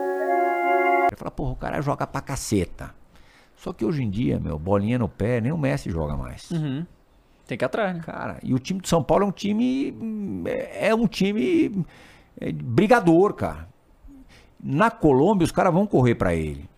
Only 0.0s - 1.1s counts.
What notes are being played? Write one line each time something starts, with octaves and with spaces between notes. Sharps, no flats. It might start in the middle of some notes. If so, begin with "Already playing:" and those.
Already playing: C#4 F#4 C#5
D#5
F4 F5
C#4 F#4 C#5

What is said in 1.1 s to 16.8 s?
Ele fala, porra, o cara joga pra caceta. Só que hoje em dia, meu, bolinha no pé, nem o Messi joga mais. Uhum. Tem que ir atrás, né? Cara, e o time de São Paulo é um time. É é um time é, brigador, cara. Na Colômbia, os caras vão correr pra ele.